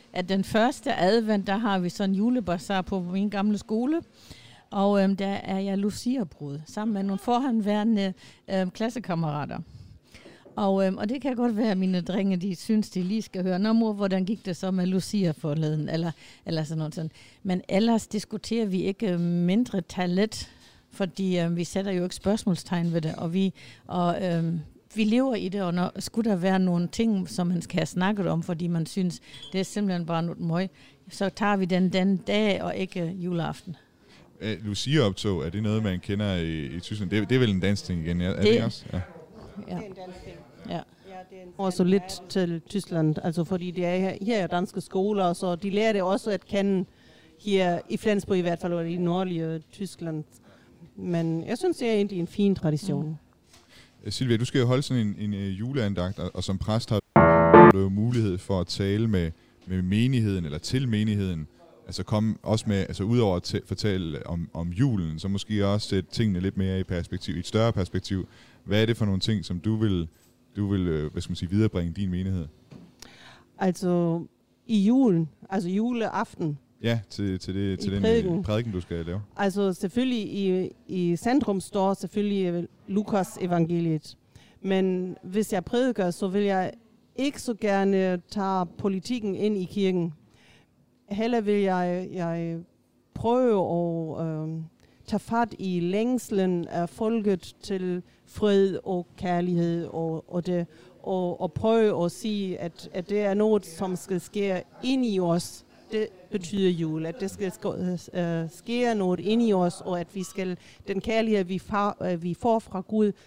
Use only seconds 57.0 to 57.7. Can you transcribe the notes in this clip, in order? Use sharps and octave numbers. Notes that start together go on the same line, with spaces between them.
E2
D3 F3 A3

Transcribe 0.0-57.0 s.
at den første advent, der har vi sådan en julebasar på min gamle skole, og øhm, der er jeg Lucia-brud, sammen med nogle forhåndværende øhm, klassekammerater. Og, øhm, og det kan godt være, at mine drenge, de synes, de lige skal høre, Nå mor, hvordan gik det så med Lucia forleden, eller, eller sådan noget sådan. Men ellers diskuterer vi ikke mindre tallet, fordi øhm, vi sætter jo ikke spørgsmålstegn ved det, og vi, og, øhm, vi lever i det, og når, skulle der være nogle ting, som man skal have snakket om, fordi man synes, det er simpelthen bare noget møg, så tager vi den den dag, og ikke juleaften. Uh, Lucia-optog, er det noget, man kender i, i Tyskland? Det, det er vel en dansk ting igen, er det, det også? Ja. Ja. Det er en dansk ting. Ja. Også lidt til Tyskland, altså fordi det er her er danske skoler, så de lærer det også at kende her i Flensborg i hvert fald, og i nordlige Tyskland. Men jeg synes, det er egentlig en fin tradition. Mm. Silvia, du skal jo holde sådan en, en, en juleandagt, og, og som præst har